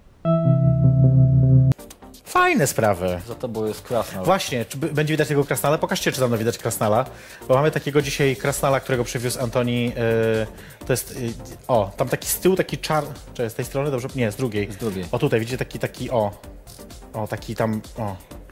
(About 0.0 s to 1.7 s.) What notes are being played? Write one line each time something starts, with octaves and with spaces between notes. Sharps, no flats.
E3 E5
C3
D2
C3
C3
D2
C3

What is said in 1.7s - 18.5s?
Fajne sprawy. Za to jest krasna. Właśnie, czy b- będzie widać tego krasnala? Pokażcie, czy tam widać krasnala. Bo mamy takiego dzisiaj krasnala, którego przywiózł Antoni. y, to jest. y, o, tam taki z tyłu, taki czar. Czy z tej strony? Dobrze? Nie, z drugiej. Z drugiej. O, tutaj widzicie taki, taki, o. O, taki tam, o.